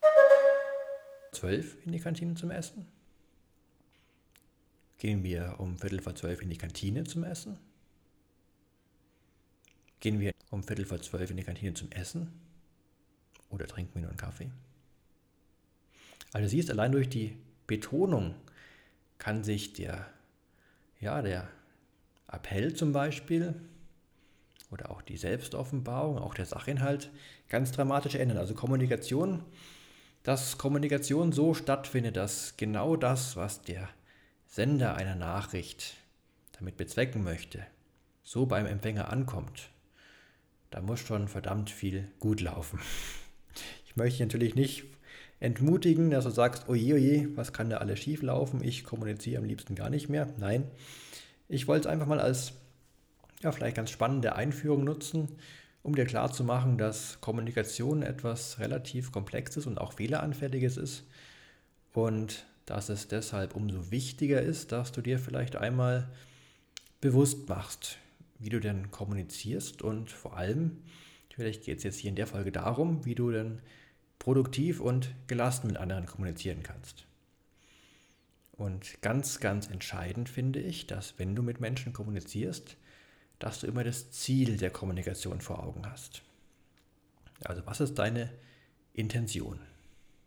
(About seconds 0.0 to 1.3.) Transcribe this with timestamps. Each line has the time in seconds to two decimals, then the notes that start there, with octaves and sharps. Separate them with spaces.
0.03 D#5
0.16 C#5
0.29 C#5